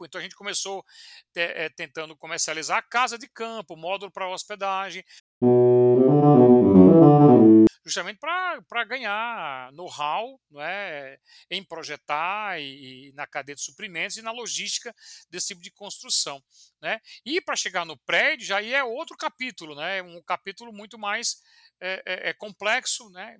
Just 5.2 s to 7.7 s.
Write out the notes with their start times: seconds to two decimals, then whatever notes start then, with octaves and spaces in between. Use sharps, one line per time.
5.42 B2
5.95 C3
6.08 D3
6.22 D3
6.35 B2
6.48 B2
6.62 G2
6.74 F#2
6.88 E3
7.01 D3
7.19 D3
7.28 B2
7.36 A2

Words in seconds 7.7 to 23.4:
justamente para ganhar know-how é, em projetar e, e, na cadeia de suprimentos e na logística desse tipo de construção. Né? E para chegar no prédio, já aí é outro capítulo, né? um capítulo muito mais é, é, é complexo, né?